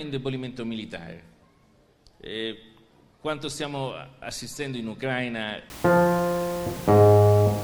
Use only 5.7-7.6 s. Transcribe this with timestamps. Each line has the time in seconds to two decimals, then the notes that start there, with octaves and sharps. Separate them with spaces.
5.84 F3
6.88 G#2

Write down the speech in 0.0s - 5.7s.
indebolimento militare. Eh, quanto stiamo assistendo in Ucraina